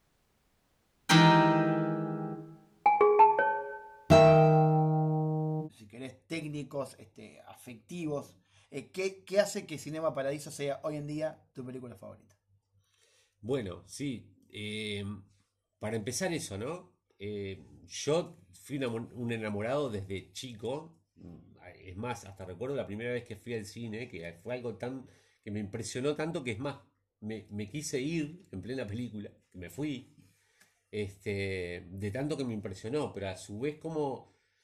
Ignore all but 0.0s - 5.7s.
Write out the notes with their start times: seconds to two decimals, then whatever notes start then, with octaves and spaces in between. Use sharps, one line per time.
1.09 D#3 E3 G#3 G4 A#4 G5
2.86 G#5
3.01 G#4
3.19 A5
3.39 C#5
4.10 D#3 E5 G5